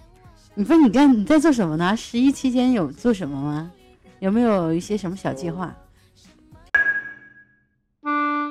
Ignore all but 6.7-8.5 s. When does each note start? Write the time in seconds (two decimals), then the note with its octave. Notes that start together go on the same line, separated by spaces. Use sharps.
6.75 G#6
8.05 D4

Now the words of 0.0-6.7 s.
你说你干你在做什么呢？十一期间有做什么吗？有没有一些什么小计划？